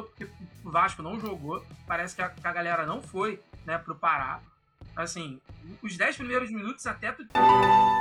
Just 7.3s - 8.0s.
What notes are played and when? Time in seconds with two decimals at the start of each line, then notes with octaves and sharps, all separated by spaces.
7.35 B2 G3 B3 A5
7.49 B5
7.63 A5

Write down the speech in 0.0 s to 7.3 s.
porque o Vasco não jogou, parece que a, que a galera não foi, né, pro Pará. Assim, os 10 primeiros minutos até,